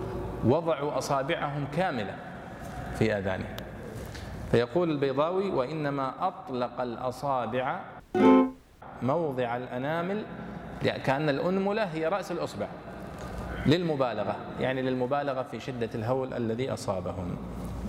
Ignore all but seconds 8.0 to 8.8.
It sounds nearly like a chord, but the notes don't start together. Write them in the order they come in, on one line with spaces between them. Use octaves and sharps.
F#4 G#3 C4 A4 C5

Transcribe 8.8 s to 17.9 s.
موضع الأنامل كأن الأنملة هي رأس الأصبع للمبالغة يعني للمبالغة في شدة الهول الذي أصابهم.